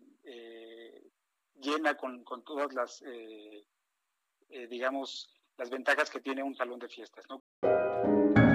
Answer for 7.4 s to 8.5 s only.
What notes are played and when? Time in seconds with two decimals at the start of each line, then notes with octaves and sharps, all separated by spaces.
7.63 G4 B4 D#5 F5
8.03 G#3 D4 D#4
8.36 A1 D#2 B2 G#6 C#7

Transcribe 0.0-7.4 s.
eh, llena con, con, todas las, eh, eh, digamos, las ventajas que tiene un salón de fiestas, ¿no?